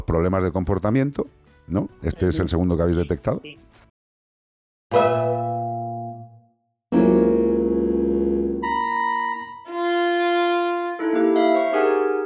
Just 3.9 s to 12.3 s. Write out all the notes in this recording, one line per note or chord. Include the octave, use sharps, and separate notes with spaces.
A#2 B4 E5
C#2 F#3 A#3 C4 C#4 E4 A#4
A#5 B5
F4
D#4 E4 A4
A#3 E4 G4
E5 F5
C5 C#6
D#4 G4 G#4 A#4 F#5 G#5